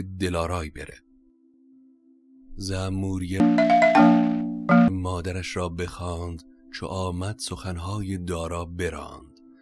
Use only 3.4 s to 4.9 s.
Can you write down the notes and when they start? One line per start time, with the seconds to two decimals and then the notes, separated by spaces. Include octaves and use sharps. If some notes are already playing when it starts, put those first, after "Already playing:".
Already playing: F3 A#3 D4
3.58 E5
3.70 F5
3.82 E5
3.95 F3 A#3 D4 G5
4.69 F3 A#3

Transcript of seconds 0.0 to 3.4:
دلارای بره. زموری